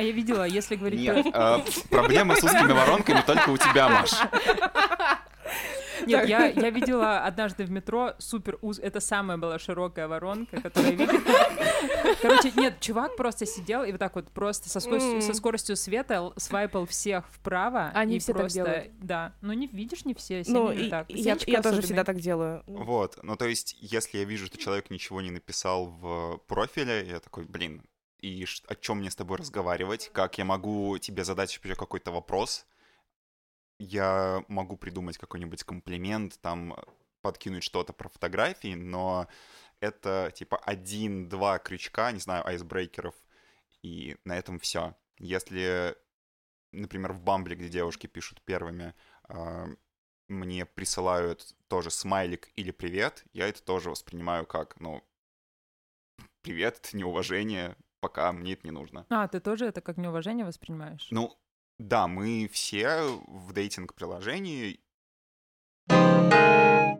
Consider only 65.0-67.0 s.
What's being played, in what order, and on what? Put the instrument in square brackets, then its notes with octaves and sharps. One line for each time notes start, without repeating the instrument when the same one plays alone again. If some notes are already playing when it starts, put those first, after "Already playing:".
[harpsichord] C#2 D#3 D#4 [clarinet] F3 [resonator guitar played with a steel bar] B3 G4 C5
[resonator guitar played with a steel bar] G#3 A3 [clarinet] A#4 [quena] G#5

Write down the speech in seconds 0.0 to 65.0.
я видела, если говорить. Нет, а, проблема с узкими воронками только у тебя, Маш. Нет, я, я видела однажды в метро супер уз... Это самая была широкая воронка, которую я видела. Короче, нет, чувак просто сидел и вот так вот просто со скоростью, со скоростью света свайпал всех вправо. Они и все так просто... делают. Да, ну не видишь, не все, Ну, и- так. я, я тоже всегда так делаю. Вот, ну то есть, если я вижу, что человек ничего не написал в профиле, я такой, блин, и о чем мне с тобой разговаривать? Как я могу тебе задать вообще какой-то вопрос? Я могу придумать какой-нибудь комплимент, там подкинуть что-то про фотографии, но это типа один-два крючка, не знаю, айсбрейкеров, и на этом все. Если, например, в Бамбле, где девушки пишут первыми, а, мне присылают тоже смайлик или привет, я это тоже воспринимаю как, ну, привет, неуважение, пока мне это не нужно. А, ты тоже это как неуважение воспринимаешь? Ну, да, мы все в дейтинг-приложении